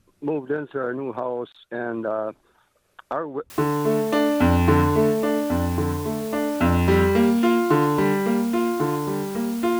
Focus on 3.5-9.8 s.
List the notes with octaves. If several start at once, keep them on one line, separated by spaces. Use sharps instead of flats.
D3
A3
D4
F2
D3
A3
D4
F2
D3
A3
D4
F2
G3
A#3
F4
D3
G3
A#3
F4
D3
G3
A#3
F4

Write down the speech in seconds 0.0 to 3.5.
moved into our new house, and uh, our